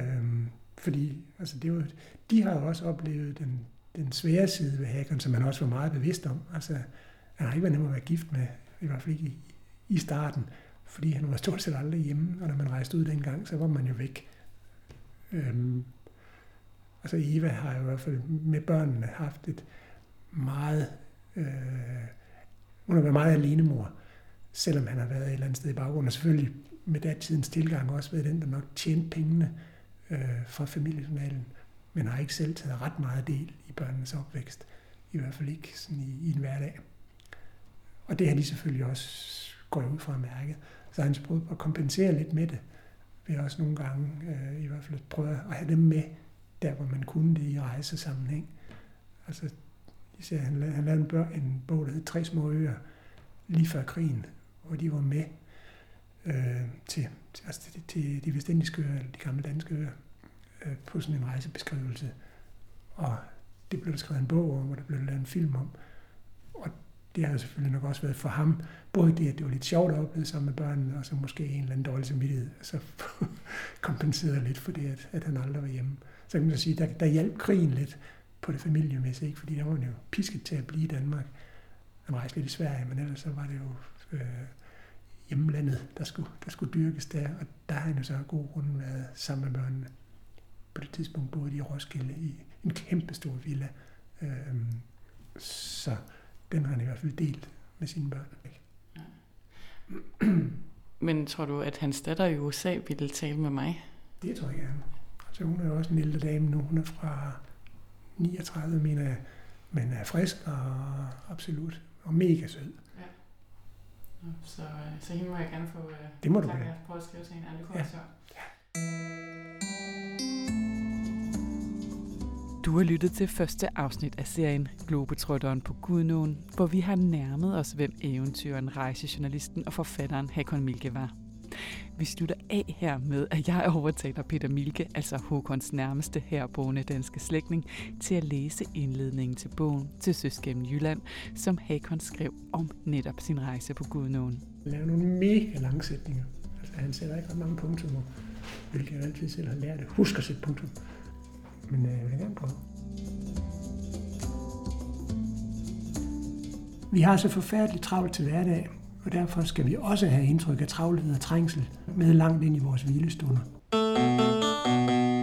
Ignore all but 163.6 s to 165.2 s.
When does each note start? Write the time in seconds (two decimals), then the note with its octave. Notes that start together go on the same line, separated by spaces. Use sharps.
163.73 A3
163.96 B2
164.19 A3
164.42 D4
164.65 B2
164.88 B2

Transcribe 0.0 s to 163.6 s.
Øhm, fordi altså det var, de har jo også oplevet den, den svære side ved hackeren, som man også var meget bevidst om. Altså, han har ikke været nem at være gift med, i hvert fald ikke i, i starten, fordi han var stort set aldrig hjemme, og når man rejste ud dengang, så var man jo væk. Øhm, altså Eva har i hvert fald med børnene haft et meget... Øh, hun har været meget alene mor, selvom han har været et eller andet sted i baggrunden, og selvfølgelig med datidens tilgang også været den, der nok tjente pengene øh, fra familiejournalen, men har ikke selv taget ret meget del i børnenes opvækst, i hvert fald ikke sådan i, i en hverdag. Og det har de selvfølgelig også gået ud fra at mærke. Så han prøvet at kompensere lidt med det, ved også nogle gange øh, i hvert fald prøve at have dem med, der hvor man kunne det i rejsesammenhæng. Altså Især han, han lavede en, bør, en bog, der hed Tre små øer, lige før krigen, hvor de var med øh, til, til, altså til, til de vestindiske øer, eller de gamle danske øer, øh, på sådan en rejsebeskrivelse. Og det blev der skrevet en bog om, og der blev lavet en film om. Og det har jo selvfølgelig nok også været for ham, både det, at det var lidt sjovt at opleve sammen med børnene, og så måske en eller anden dårlig samvittighed, så kompenserede lidt for det, at, at han aldrig var hjemme. Så kan man så sige, der, der hjalp krigen lidt, på det familiemæssige, ikke? fordi der var man jo pisket til at blive i Danmark. Han rejste lidt i Sverige, men ellers så var det jo øh, hjemlandet, der skulle, der skulle dyrkes der, og der har han jo så god grund været sammen med børnene. På det tidspunkt boede de i Roskilde i en kæmpe stor villa, øh, så den har han i hvert fald delt med sine børn. Ikke? Men tror du, at hans datter i USA ville tale med mig? Det tror jeg gerne. Altså, hun er jo også en ældre dame nu. Hun er fra 39, mener jeg, men er frisk og absolut, og mega sød. Ja. Så, øh, så hende må jeg gerne få øh, det må du tak, på at skrive til hende. Det kunne ja. ja. Du har lyttet til første afsnit af serien Globetrotteren på Gudnåen, hvor vi har nærmet os, hvem eventyren, rejsejournalisten og forfatteren Hakon Milke var. Vi slutter af her med, at jeg overtaler Peter Milke, altså Håkons nærmeste herboende danske slægtning, til at læse indledningen til bogen til Søs Jylland, som Hakon skrev om netop sin rejse på Gudnåen. Lave nogle mega lange sætninger. Altså, han sætter ikke ret mange punktummer, hvilket jeg altid selv har lært. Husk at sætte punktum. Men øh, jeg vil gerne prøve. Vi har så forfærdeligt travlt til hverdag, og derfor skal vi også have indtryk af travlhed og trængsel med langt ind i vores hvilestunder.